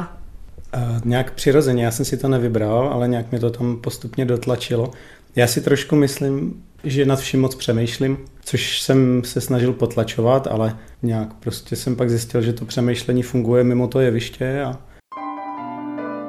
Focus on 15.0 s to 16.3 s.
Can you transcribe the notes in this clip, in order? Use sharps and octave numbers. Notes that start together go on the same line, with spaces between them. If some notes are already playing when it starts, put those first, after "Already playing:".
C6
D4 G5 B5
D4 G5 B5
B5
B2 F5 A5
D4
A3 B4 D5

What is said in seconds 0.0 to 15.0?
Uh, nějak přirozeně, já jsem si to nevybral, ale nějak mě to tam postupně dotlačilo. Já si trošku myslím, že nad vším moc přemýšlím, což jsem se snažil potlačovat, ale nějak prostě jsem pak zjistil, že to přemýšlení funguje mimo to jeviště a